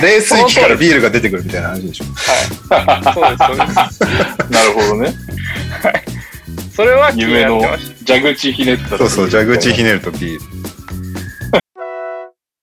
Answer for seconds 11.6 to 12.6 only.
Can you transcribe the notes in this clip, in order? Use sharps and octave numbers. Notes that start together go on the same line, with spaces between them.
F#4 B4 E5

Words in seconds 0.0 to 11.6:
冷水器からビールが出てくるみたいな話でしょはい。そうです、そうです。なるほどね。それは気になってまし蛇口ひねったそうそう、蛇口ひねるとビー